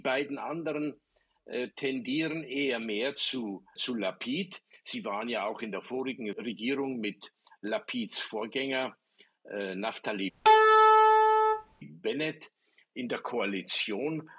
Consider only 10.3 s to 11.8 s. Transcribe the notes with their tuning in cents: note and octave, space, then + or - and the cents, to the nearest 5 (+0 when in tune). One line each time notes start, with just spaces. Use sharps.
A4 -20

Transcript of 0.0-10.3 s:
beiden anderen tendieren eher mehr zu, zu Lapid. Sie waren ja auch in der vorigen Regierung mit Lapids Vorgänger äh, Naftali